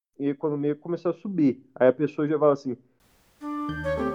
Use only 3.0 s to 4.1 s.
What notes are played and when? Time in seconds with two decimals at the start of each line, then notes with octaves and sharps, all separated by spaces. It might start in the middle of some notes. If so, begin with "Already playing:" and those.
3.41 D4
3.68 D#2 G6
3.84 C#5
3.97 A3 C4 G4